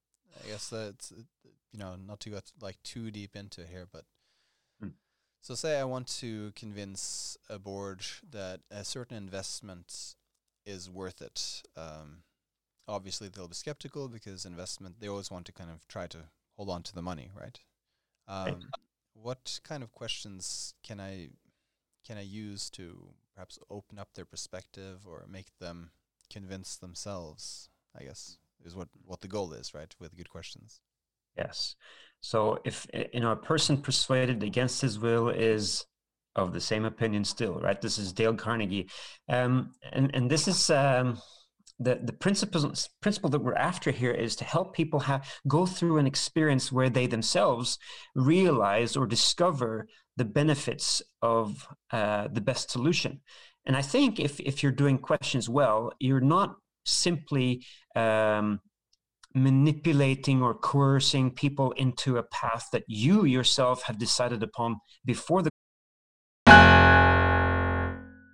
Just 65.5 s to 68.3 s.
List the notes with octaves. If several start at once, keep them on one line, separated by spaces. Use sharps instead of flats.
F1 G#5 F#6